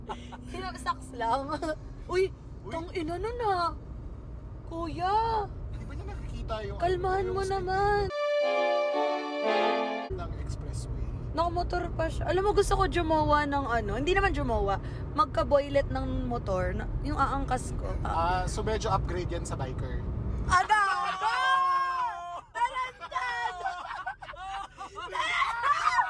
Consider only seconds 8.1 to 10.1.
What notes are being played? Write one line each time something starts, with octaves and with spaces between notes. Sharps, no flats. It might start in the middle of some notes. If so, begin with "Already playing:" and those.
Already playing: D5
C4 F4 G#4
D4 F#4 A4 D5
A3 C4 F4 G#4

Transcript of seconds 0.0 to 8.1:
Sinapsaks lang. Uy, tang ina na na. Kuya, Di ba niya nakikita yung, Kalmahan yung mo naman.